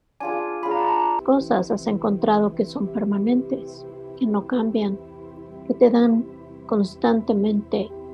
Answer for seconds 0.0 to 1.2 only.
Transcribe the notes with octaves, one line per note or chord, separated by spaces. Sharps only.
D4 F4 G#4 G#5
D4 F4 G#4 B5
A#5
A5
A#5